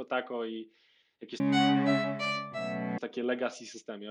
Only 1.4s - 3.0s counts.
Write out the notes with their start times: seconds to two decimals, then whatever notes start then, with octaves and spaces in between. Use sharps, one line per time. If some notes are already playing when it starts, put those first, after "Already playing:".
Already playing: C#3 G#3 C#4
1.52 F#5
1.86 E5
2.19 D5
2.53 B2 F#3 A3 C#4 E5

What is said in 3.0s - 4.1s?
takie legacy systemy,